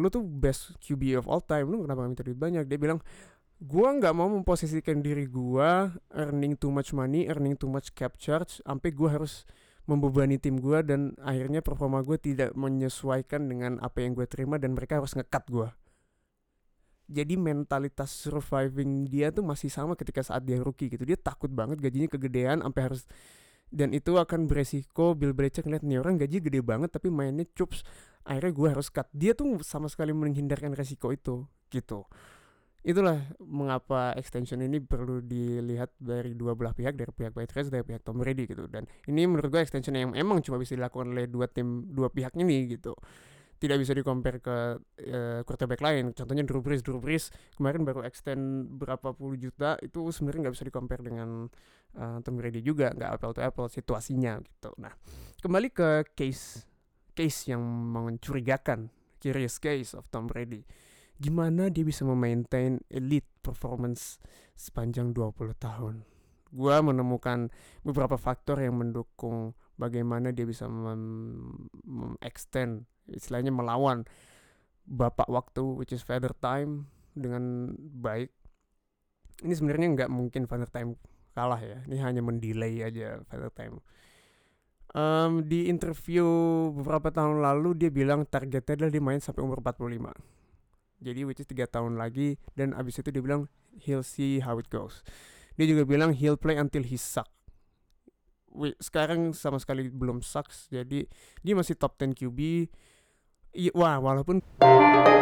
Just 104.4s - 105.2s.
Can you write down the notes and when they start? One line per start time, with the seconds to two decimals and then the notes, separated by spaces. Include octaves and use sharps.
104.62 C3 F5
104.79 D4
104.94 G#4
105.06 G#4 D#5